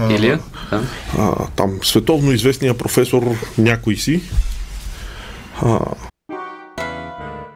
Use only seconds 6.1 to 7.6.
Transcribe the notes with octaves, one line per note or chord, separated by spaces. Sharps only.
D#4 F#4 G4
E2 C#3 C#4 D4 B4 E5 F5
D2 G#2 D3 D#3 D4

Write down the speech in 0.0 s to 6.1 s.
Илия? Да. а, там световно известния професор някой си, а,